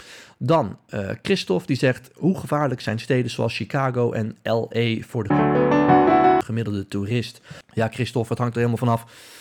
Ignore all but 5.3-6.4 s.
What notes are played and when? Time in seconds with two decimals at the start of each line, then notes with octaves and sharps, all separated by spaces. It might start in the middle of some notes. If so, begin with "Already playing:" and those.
Already playing: D2 D3 F#3
5.39 A3
5.55 B3
5.71 D4
5.88 D2 D3 F#4
6.07 E4
6.10 F#4
6.24 F#4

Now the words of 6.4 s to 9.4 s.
gemiddelde toerist? Ja, Christophe, het hangt er helemaal vanaf